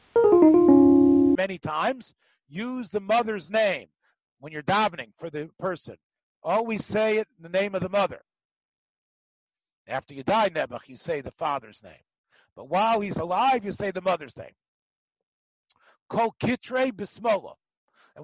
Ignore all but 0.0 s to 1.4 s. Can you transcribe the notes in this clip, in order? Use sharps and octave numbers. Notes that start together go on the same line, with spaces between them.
A#4
G#4
F4
D#4
F4
C#4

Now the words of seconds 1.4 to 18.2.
many times, use the mother's name when you're davening for the person. always say it in the name of the mother. After you die, Nebuch, you say the father's name. But while he's alive, you say the mother's name. Kol kitre bismola. And